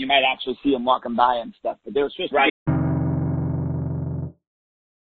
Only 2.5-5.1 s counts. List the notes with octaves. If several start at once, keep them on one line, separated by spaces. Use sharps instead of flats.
F2 C3 D#3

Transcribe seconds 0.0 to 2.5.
You might actually see them walking by and stuff, but they're supposed right.